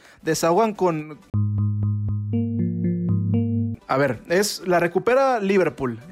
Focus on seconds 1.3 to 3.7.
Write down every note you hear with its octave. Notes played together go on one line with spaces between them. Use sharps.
G#2
G#2
G#2
G#2
A#3
F3
F3
G#2
A#3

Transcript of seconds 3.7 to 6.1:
A ver, es la recupera Liverpool.